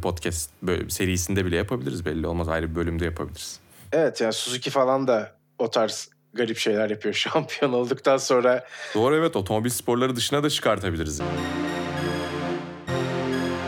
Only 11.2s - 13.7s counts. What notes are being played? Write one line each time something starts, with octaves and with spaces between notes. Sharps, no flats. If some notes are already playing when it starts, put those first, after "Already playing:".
Already playing: F2 D3 F3
A#6
A#6
G#6
F2 C3 F3 A#6
G#6